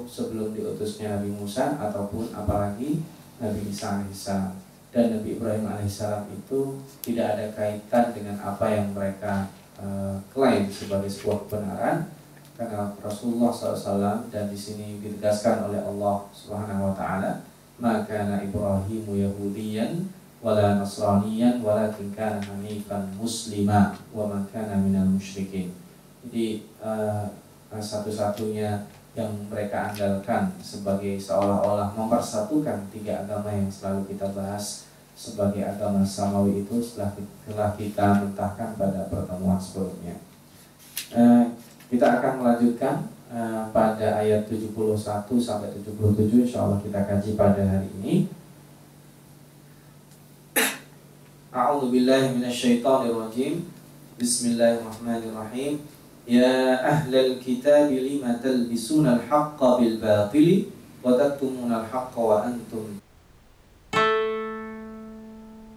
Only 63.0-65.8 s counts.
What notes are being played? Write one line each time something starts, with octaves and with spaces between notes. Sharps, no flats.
A3 A4